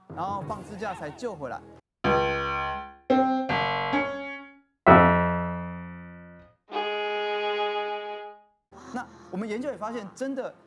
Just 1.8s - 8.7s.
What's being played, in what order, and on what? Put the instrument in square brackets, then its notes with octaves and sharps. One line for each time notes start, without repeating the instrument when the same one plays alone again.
[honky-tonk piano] C#2
C4
F#1
C#4
[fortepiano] F2 E5
[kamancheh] G#3 G#4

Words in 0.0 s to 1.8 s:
然后放支架才救回来。